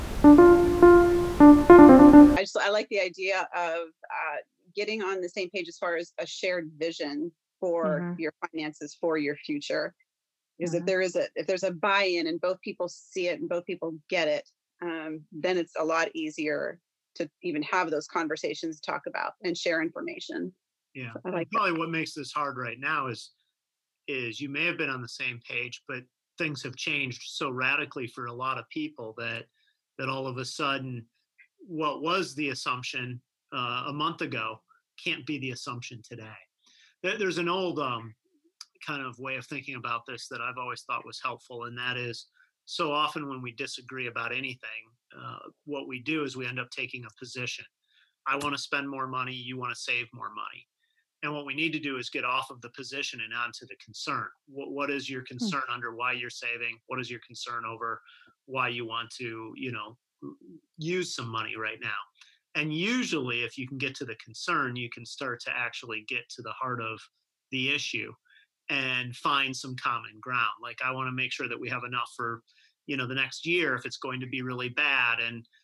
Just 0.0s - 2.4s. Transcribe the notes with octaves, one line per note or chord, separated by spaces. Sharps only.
D4
F4
F4
D4
F4
D4
C4
D4
D4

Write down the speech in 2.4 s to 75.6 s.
I just I like the idea of uh, getting on the same page as far as a shared vision for mm-hmm. your finances for your future. Because mm-hmm. if there is a if there's a buy-in and both people see it and both people get it, um, then it's a lot easier to even have those conversations, talk about and share information. Yeah, so like probably that. what makes this hard right now is is you may have been on the same page, but things have changed so radically for a lot of people that that all of a sudden what was the assumption uh, a month ago can't be the assumption today. There's an old um, kind of way of thinking about this that I've always thought was helpful, and that is so often when we disagree about anything, uh, what we do is we end up taking a position. I want to spend more money, you want to save more money. And what we need to do is get off of the position and onto the concern. What, what is your hmm. concern mm-hmm. under why you're saving? What is your concern over why you want to, you know, use some money right now? And usually, if you can get to the concern, you can start to actually get to the heart of the issue and find some common ground. Like, I want to make sure that we have enough for, you know, the next year if it's going to be really bad. And